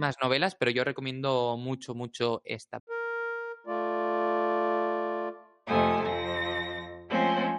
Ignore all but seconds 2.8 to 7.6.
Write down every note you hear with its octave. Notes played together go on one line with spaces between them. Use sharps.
A#4
A3 F4 D5
F2 C3 A3 A4 G#5 D#6
F2 F3 A#6
F3 G#3 A3 C4 C#4 C5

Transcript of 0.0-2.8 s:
más novelas, pero yo recomiendo mucho, mucho esta.